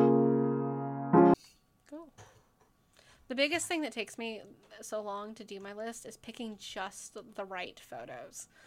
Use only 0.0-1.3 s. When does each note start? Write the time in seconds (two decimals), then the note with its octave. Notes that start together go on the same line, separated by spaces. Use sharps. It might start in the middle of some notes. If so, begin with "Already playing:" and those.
Already playing: C#3 A#3 F4 G#4
1.13 F3 G#3 C#4 F4